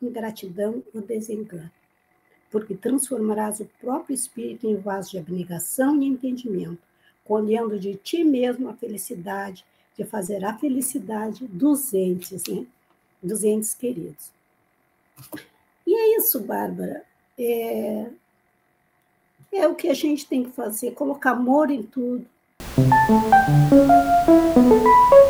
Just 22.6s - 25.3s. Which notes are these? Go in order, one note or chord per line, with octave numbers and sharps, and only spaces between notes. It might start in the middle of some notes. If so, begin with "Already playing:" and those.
C3
A5
A3
G5
D3
C#4
F5
E4
B3
A4
B5
C#5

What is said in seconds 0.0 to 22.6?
ingratidão ou desengano, porque transformarás o próprio espírito em vaso de abnegação e entendimento, colhendo de ti mesmo a felicidade de fazer a felicidade dos entes, né? Dos entes queridos. E é isso, Bárbara. É, é o que a gente tem que fazer, colocar amor em tudo.